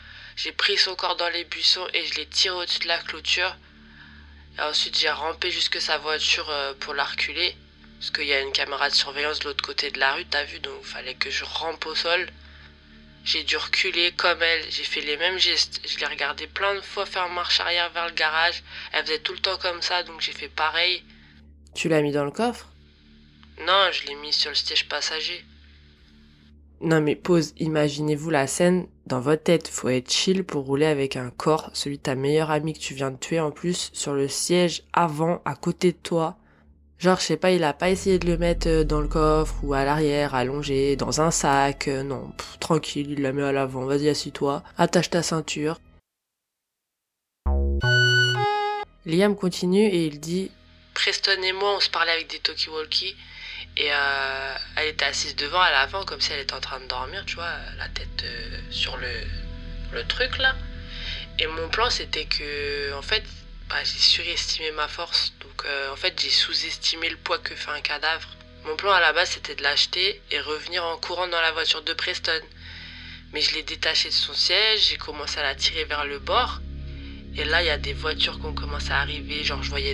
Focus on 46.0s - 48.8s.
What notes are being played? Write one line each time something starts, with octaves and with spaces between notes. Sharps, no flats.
C#2
B2 F#6
G#4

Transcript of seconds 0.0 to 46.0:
J'ai pris son corps dans les buissons et je l'ai tiré au-dessus de la clôture. Et ensuite, j'ai rampé jusque sa voiture euh, pour la reculer. Parce qu'il y a une caméra de surveillance de l'autre côté de la rue, t'as vu, donc il fallait que je rampe au sol. J'ai dû reculer comme elle, j'ai fait les mêmes gestes. Je l'ai regardé plein de fois faire marche arrière vers le garage. Elle faisait tout le temps comme ça, donc j'ai fait pareil. Tu l'as mis dans le coffre? Non, je l'ai mis sur le siège passager. Non mais pause, imaginez-vous la scène dans votre tête. Faut être chill pour rouler avec un corps, celui de ta meilleure amie que tu viens de tuer en plus, sur le siège avant, à côté de toi. Genre, je sais pas, il a pas essayé de le mettre euh, dans le coffre ou à l'arrière, allongé, dans un sac. euh, non, tranquille, il la met à l'avant. Vas-y, assis-toi, attache ta ceinture.